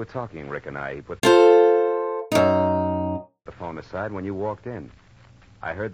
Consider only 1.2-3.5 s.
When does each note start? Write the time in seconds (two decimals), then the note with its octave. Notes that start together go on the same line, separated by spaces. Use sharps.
1.23 F4 A4 C5
2.32 F#2 D#4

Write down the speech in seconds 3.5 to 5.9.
the phone aside when you walked in. I heard